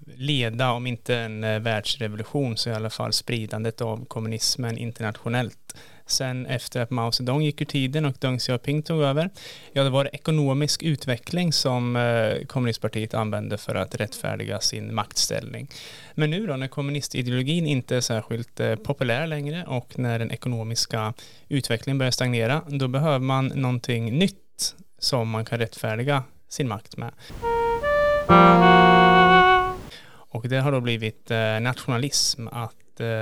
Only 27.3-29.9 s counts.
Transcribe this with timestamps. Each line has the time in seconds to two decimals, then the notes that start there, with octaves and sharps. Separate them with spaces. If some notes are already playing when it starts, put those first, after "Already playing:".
27.43 A#4
27.83 D5
28.30 F3 G3 A#3
28.62 F#4